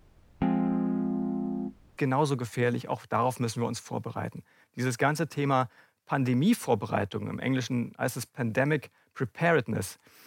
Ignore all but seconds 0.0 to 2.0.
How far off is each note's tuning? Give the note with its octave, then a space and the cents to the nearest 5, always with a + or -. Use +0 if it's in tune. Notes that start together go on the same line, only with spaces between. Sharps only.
F3 +0 G#3 +0 C4 +0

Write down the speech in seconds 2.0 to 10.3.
genauso gefährlich, auch darauf müssen wir uns vorbereiten. Dieses ganze Thema Pandemievorbereitung, im Englischen heißt es Pandemic Preparedness,